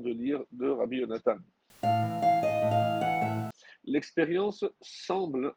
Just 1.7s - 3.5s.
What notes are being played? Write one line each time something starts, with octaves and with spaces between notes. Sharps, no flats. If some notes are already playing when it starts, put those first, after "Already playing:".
A2 F5
E3
E3 F5
A2 D#5
A2
F5
E3
E3 F#5
A2 E5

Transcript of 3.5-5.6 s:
L'expérience semble